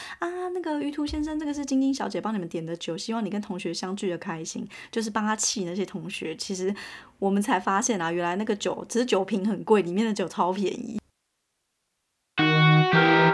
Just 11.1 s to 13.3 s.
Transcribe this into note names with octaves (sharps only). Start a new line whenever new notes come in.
D#3 F#4
E3 G4 A#4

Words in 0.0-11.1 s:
啊，那个于途先生，这个是晶晶小姐帮你们点的酒，希望你跟同学相聚的开心，就是帮他气那些同学。其实我们才发现啊，原来那个酒只是酒瓶很贵，里面的酒超便宜。